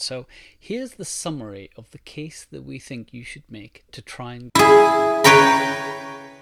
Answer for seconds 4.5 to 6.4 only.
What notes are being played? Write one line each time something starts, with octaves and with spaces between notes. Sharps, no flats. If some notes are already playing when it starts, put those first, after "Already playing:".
E4 G#4
B4 C#5 G5 A#5 B5